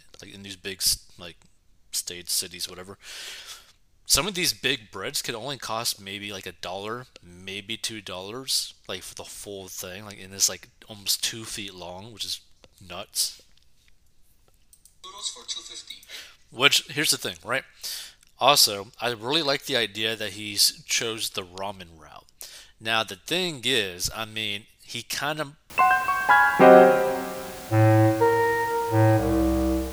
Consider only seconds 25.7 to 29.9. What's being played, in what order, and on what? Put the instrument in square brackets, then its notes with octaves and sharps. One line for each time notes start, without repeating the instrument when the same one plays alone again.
[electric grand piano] F#5 C6 E7
G6
C#6
G#5 B5 F6 G#6
F#3 C4 G4 C5 D#5 F#5
[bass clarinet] A2
A#4
A2
C2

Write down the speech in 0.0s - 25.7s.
like in these big like states, cities, whatever. Some of these big breads could only cost maybe like a dollar, maybe two dollars, like for the full thing. Like, and it's like almost two feet long, which is nuts. Noodles for 250 Which here's the thing, right? Also, I really like the idea that he chose the ramen route. Now the thing is, I mean, he kind of